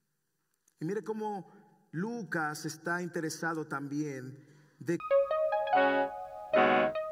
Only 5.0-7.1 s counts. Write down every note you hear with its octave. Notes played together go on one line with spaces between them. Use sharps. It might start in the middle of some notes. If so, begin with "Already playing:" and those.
Already playing: D#6
C#5
D#5
G#5
G#5
C#3 G#3 C#4 F#4 F#5
D#2 C#3 G#3 B3 F#4 D#5
D#5